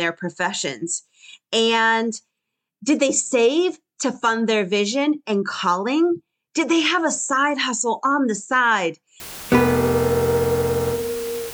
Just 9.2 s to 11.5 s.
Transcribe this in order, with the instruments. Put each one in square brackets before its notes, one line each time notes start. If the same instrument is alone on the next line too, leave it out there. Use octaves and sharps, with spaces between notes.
[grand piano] F1 [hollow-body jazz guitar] B3 G4 B4 [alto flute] A#4